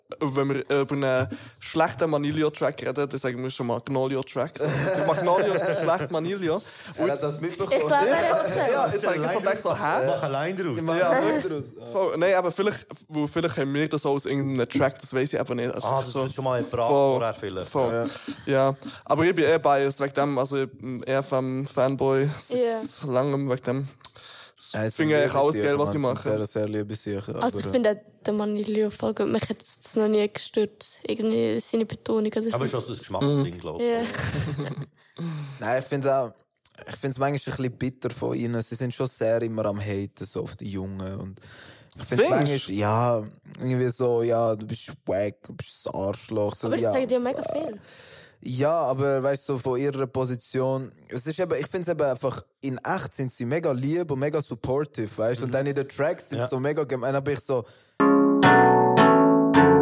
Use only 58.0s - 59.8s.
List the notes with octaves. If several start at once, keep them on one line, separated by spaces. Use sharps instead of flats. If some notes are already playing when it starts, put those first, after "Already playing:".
Already playing: F3 G#3 C#4 F4 G#4
B2 F#3 A3 D4
E3 A3 C#4 E4
F#2 D3 F3 A3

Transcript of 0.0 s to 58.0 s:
wenn wir über einen schlechten Manilio-Track reden, dann sagen wir schon Magnolio-Track. Der Magnolio schlecht Manilio. Er hat das mitbekommen. Ich glaube, er hat's gesagt. Ja, jetzt habe ich so gedacht, so, hä? Mach allein draus. Ja, voll. Nein, aber vielleicht, wo vielleicht haben wir das auch aus irgendeinem Track, das weiß ich eben nicht. Also Ah, das ist schon mal eine Frage vorher vielleicht. Voll. Ja. Aber ich bin eh biased wegen dem, also ich bin eher vom Fanboy Ja. seit langem wegen dem. Ja, es Ich finde sind eigentlich alles geil, was ich mache. Sehr, sehr liebe Sicher. Also ich finde auch den Manilio voll gut. Mich hat es noch nie gestört. Irgendwie seine Betonung oder so. Aber ist das ein Geschmacksding, glaube ich. Ja. Nein, ich finde auch, ich finde es manchmal ein bisschen bitter von ihnen. Sie sind schon sehr immer am Haten, so auf die Jungen. Und ich finde manchmal, ja, irgendwie so, ja, du bist wack, du bist ein Arschloch. So, Aber das ja. sagen ja mega viel. Ja, aber weißt du, so von ihrer Position, es ist eben, ich finde es eben einfach, in echt sind sie mega lieb und mega supportive, weißt du, und dann in den Tracks sind Ja. so mega gemein, aber ich so,